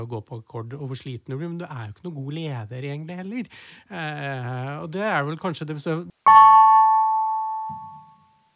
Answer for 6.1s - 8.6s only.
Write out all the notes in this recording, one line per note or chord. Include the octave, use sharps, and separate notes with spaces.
A5 C#6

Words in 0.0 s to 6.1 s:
å gå på akkord og hvor sliten du blir, men du er jo ikke noe god leder egentlig heller. Eh, og det er vel kanskje det hvis du, er,